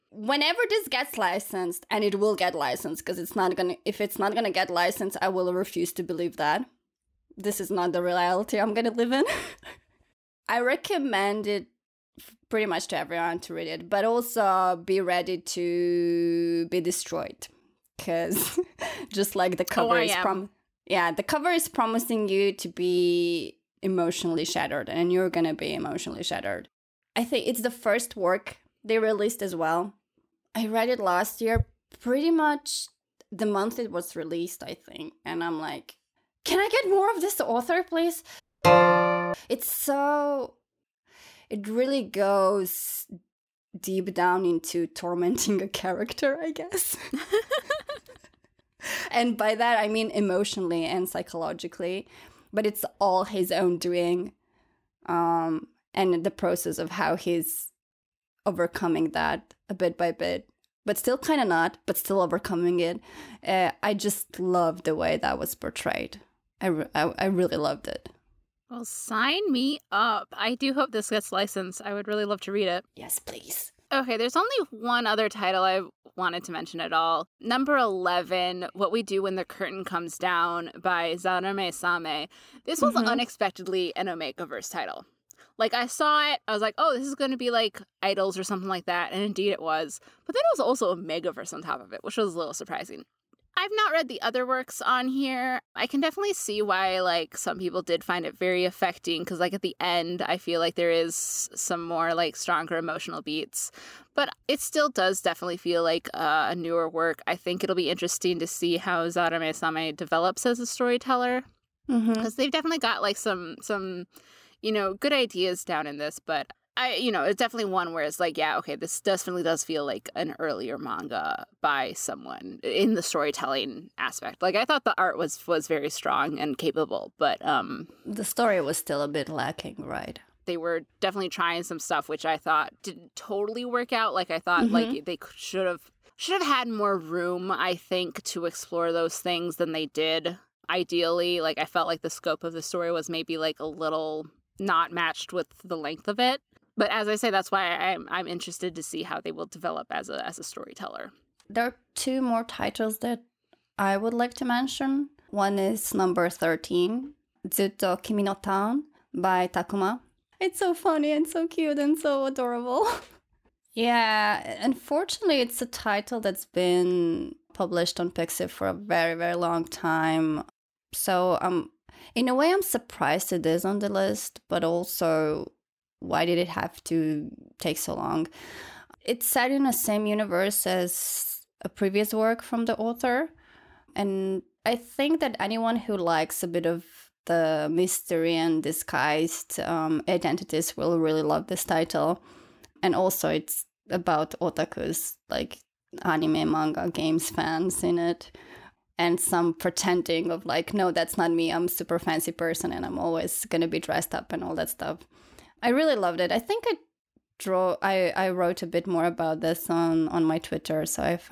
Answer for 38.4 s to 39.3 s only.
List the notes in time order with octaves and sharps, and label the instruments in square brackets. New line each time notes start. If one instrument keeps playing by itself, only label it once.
[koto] F3 [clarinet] D5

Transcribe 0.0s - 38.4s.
Whenever this gets licensed, and it will get licensed because it's not gonna, if it's not gonna get licensed, I will refuse to believe that. This is not the reality I'm gonna live in. I recommend it f- pretty much to everyone to read it, but also be ready to be destroyed. Because just like the cover Oh, I is am. prom- yeah, the cover is promising you to be emotionally shattered, and you're gonna be emotionally shattered. I think it's the first work they released as well. I read it last year, pretty much the month it was released, I think, and I'm like, can I get more of this author, please?